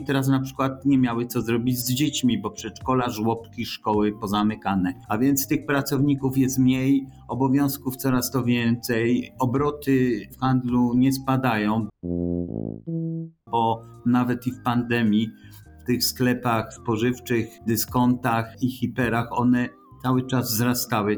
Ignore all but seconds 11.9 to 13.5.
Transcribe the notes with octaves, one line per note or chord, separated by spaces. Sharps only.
F2
A1
E3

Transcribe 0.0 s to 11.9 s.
i teraz na przykład nie miały co zrobić z dziećmi, bo przedszkola, żłobki, szkoły pozamykane. A więc tych pracowników jest mniej, obowiązków coraz to więcej, obroty w handlu nie spadają,